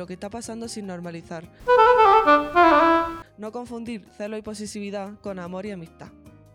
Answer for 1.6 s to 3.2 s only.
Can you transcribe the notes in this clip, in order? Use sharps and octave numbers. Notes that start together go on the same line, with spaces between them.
B4
A4
B4
A4
G4
A4
D4
F4
E4
D4
E4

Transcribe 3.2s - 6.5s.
no confundir celo y posesividad con amor y amistad.